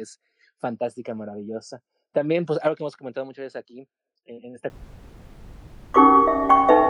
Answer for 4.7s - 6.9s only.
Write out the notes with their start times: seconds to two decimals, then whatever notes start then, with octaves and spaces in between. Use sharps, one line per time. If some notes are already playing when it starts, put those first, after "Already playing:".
5.94 C#4 D#4 G4 A#4 C#6 D6
6.27 E5
6.49 G5 C#6
6.69 D#4 A4 B4 E5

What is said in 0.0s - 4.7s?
es fantástica, maravillosa. También, pues, algo que hemos comentado muchas veces aquí, en, en esta